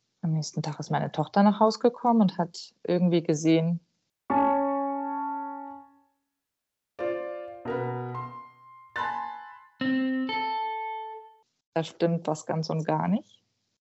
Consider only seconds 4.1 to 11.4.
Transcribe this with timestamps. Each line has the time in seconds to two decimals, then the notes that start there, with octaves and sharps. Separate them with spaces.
4.30 C#4 G#5 A5 C#6
6.99 F4 C5 D5
7.65 B2 A#4 B4
8.15 C6
8.96 G#5 A5 B5 C6 F#6 A6
9.81 C4
10.29 A4